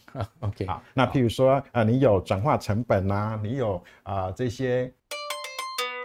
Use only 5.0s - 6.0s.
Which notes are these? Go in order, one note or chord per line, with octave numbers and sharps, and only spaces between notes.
D5
C6
C5
C6
B3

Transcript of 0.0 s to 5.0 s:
嗯、OK，好，那譬如说啊，你有转化成本啊，你有啊这些。